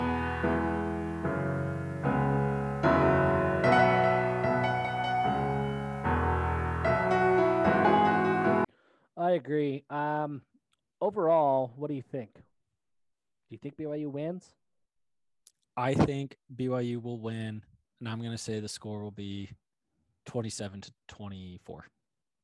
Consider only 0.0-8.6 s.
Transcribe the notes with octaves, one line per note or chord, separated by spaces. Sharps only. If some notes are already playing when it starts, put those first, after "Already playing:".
Already playing: E2 B2 B3
E2 E3 G#3
F#2 C#3 E3
C#2 C#3 G#3 B3
F#1 E2 C#3 F#3 E4
B1 B2 F#3 B3 E5
F#5
E5
E5
B1 B2 B3 E5
F#5
F#5
F#5
C#2 C#3 G#3
E1 E2 B2
B1 B2 F#3 E5
F#4
E4
G#1 G#2 E3 F#4
G#4
F#4
F#4
B2 G#3 B3 E4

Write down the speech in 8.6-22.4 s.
I agree. Um, overall, what do you think? Do you think BYU wins? I think BYU will win, and I'm going to say the score will be 27 to 24.